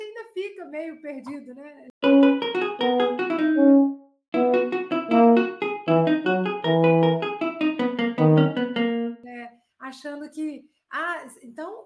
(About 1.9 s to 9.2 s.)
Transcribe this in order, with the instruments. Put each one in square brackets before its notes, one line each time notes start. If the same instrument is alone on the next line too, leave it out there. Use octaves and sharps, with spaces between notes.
[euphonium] C#4 [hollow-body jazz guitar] B4
[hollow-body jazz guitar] B4
A#4
F#4
G#4
[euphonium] B3 [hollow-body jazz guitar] A#4
[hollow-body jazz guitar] G#4
F#4
E4
D#4
[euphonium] C#4
[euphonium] B3 [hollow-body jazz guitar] E4
[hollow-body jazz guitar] F#4
F#4
E4
[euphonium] A#3 [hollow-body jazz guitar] E4
[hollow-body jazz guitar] F#4
G#4
[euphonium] E3 [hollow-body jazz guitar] E4
[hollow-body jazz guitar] D#4
[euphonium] F#3 [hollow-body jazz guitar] F#4
[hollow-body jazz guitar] G#4
[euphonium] E3 [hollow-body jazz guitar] A#4
[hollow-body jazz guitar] B4
A#4
G#4
E4
D#4
B3
A#3
[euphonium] D#3 [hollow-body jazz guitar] B3
[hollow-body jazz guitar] C#4
B3
A#3